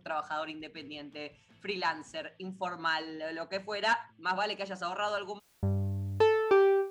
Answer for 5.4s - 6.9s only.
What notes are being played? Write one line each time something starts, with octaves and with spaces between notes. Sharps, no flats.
G2
A4
G4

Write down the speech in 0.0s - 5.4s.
trabajador independiente, freelancer, informal, lo que fuera, más vale que hayas ahorrado algún